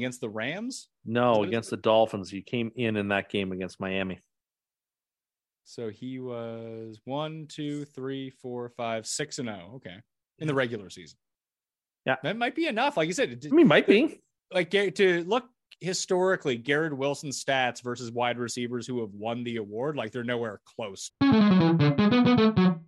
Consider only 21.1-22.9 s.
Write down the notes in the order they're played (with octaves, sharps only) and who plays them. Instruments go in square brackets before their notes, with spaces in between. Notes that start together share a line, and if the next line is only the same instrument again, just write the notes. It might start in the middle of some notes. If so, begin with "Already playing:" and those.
[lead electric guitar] C#4
A3
G#3
F#3
E3
D3
G#3
B3
B3
A3
F#3